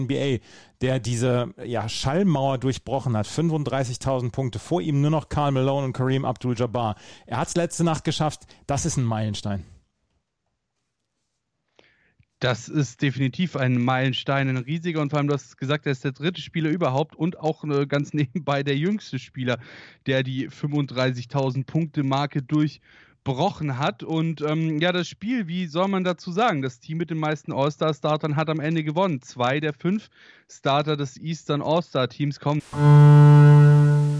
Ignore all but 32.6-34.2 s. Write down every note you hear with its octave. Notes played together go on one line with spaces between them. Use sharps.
D3